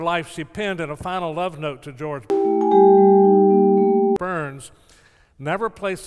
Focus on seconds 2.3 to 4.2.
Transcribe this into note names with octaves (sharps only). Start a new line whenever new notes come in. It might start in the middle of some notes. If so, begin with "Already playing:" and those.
Already playing: E4 G4 G5
A3
G#5
G3 G4 G5
G3
D#4
A#3
A3